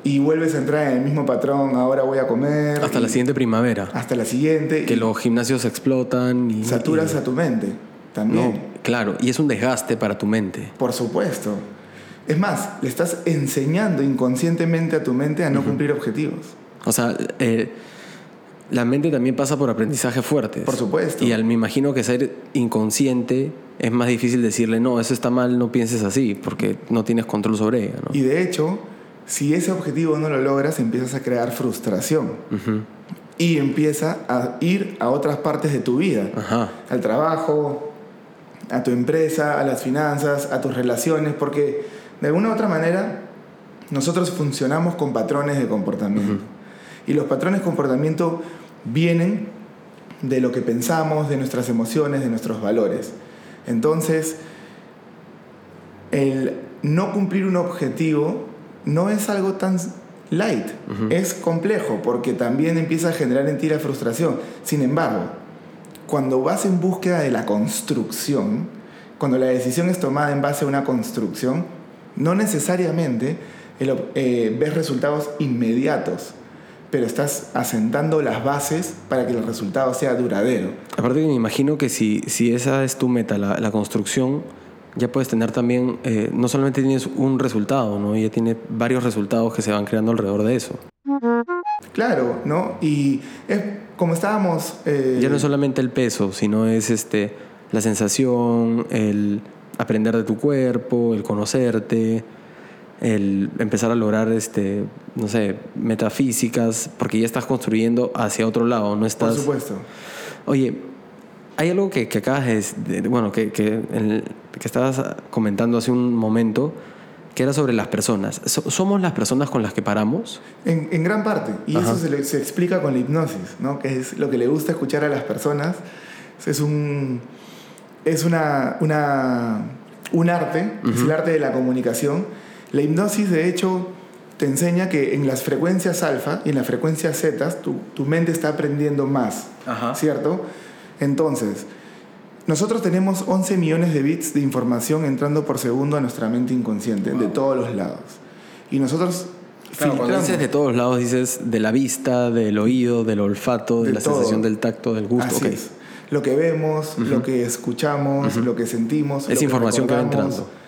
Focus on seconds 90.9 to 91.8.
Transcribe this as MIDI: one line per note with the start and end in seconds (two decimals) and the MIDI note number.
91.06 91.17 61
91.21 91.41 58
91.48 91.62 65
91.64 91.73 80